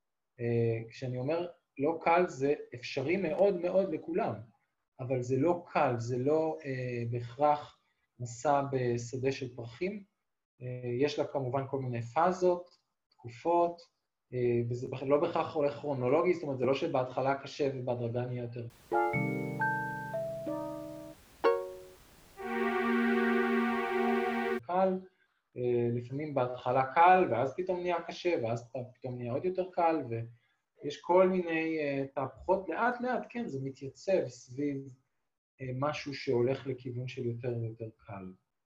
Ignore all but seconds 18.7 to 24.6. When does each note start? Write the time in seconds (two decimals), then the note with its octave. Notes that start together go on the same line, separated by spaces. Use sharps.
18.92 F4 A4 D5 F5 G#5 F6
19.13 C3 D#3 G3 C#7
19.60 A5 G6
20.14 E5
20.47 D#4 D5
21.44 F#4 A#4 C#5
22.36 A#3 F#4 G4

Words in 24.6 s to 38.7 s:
קל, אה, לפעמים בהתחלה קל, ואז פתאום נהיה קשה, ואז פתאום נהיה עוד יותר קל, ויש כל מיני אה, תהפוכות. לאט-לאט, כן, זה מתייצב סביב משהו שהולך לכיוון של יותר ויותר קל.